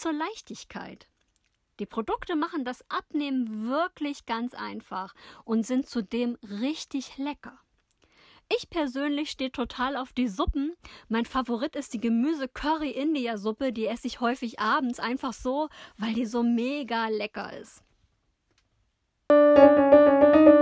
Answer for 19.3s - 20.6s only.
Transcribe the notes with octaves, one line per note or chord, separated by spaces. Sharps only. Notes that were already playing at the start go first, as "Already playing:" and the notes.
Already playing: D4
C#4
D4
C#4
D4
C#4
D4
D#4
D4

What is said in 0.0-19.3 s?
zur Leichtigkeit. Die Produkte machen das Abnehmen wirklich ganz einfach und sind zudem richtig lecker. Ich persönlich stehe total auf die Suppen. Mein Favorit ist die Gemüse-Curry-India-Suppe. Die esse ich häufig abends einfach so, weil die so mega lecker ist.